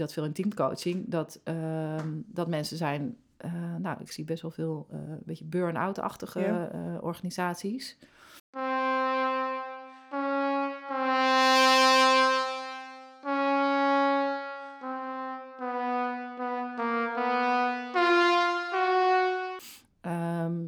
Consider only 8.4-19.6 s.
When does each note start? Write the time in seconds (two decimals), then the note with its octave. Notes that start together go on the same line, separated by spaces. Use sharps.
8.56 C4
10.13 C#4
10.91 C4
13.26 C#4
14.82 C4
15.60 B3
16.39 B3
16.78 A#3
17.17 B3
17.95 F4
18.73 F#4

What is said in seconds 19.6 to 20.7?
Ehm,